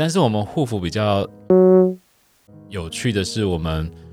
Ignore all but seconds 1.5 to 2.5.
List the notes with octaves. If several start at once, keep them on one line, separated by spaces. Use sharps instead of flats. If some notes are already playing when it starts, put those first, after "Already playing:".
Already playing: F#3